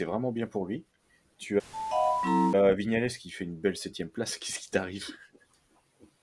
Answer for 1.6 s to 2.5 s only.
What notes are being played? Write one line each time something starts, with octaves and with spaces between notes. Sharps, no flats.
A5
D#5 F5 F#5 B5
B5
F#3 C4 E4 A4 A#5